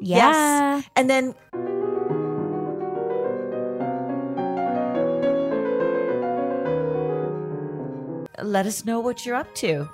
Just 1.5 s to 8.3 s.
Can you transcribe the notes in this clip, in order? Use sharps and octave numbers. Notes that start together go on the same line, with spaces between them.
B2 F4
G4
B2 G#4
F#4
D#3 G#4
F#4
G2 F4
F#4
G3 F4
F#4
G3 A#4
B4
B2 C5
B2 D#5
C3 F5
C#4
F#3 G5
F5
B2
D#5
E3 C#5
C#4 C#5
A3 C5
B4
F3 C5
C5
B2 B4
F5
C#4 C#5
C5
D#2 B4
A#4
D#2 F#4
G#4
F#3
D3
C3
E3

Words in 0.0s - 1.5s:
Yes. Yeah. And then